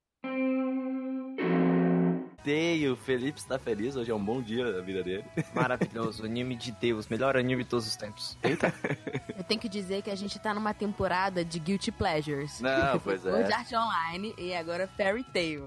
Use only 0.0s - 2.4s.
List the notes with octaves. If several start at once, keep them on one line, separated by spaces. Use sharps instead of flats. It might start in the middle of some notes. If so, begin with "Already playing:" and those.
C4
F3 C4 D#4 F#4 A4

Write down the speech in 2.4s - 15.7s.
Tail. O Felipe está feliz, hoje é um bom dia na vida dele. Maravilhoso, anime de Deus, melhor anime de todos os tempos. Eu tenho que dizer que a gente tá numa temporada de Guilty Pleasures. Não, pois é. Sword Art Online e agora Fairy Tail.